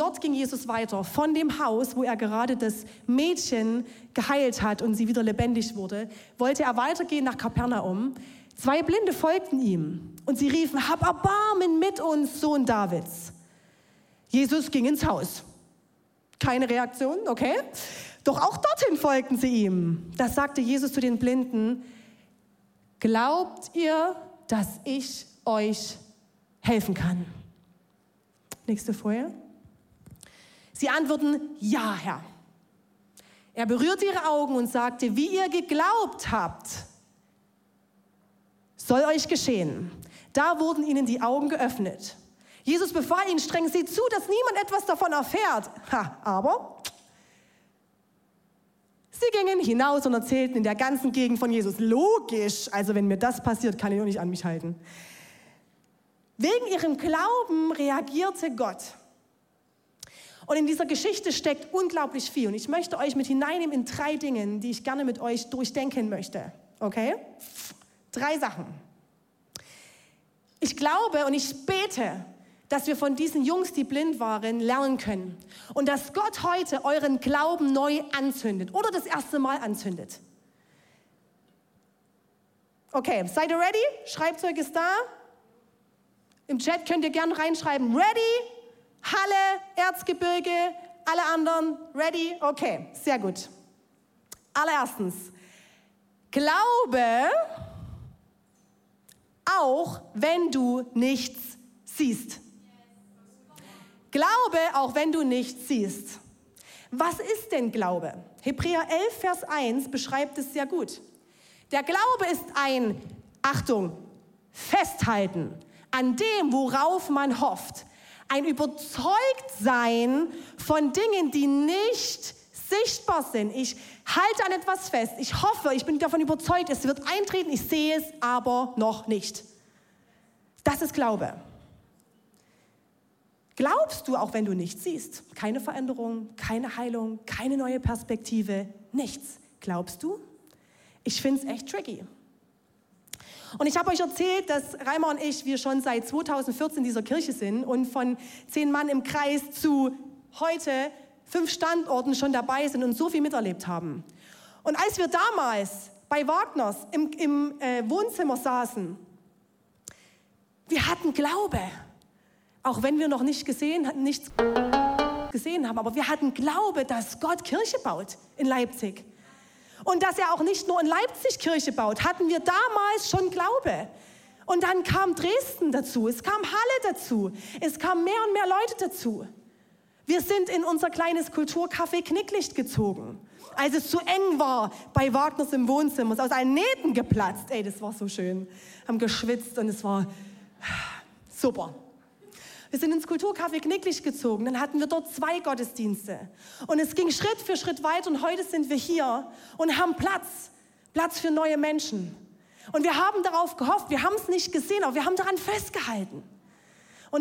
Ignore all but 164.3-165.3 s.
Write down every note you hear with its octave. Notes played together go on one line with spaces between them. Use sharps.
A#3
B3
C#4
D4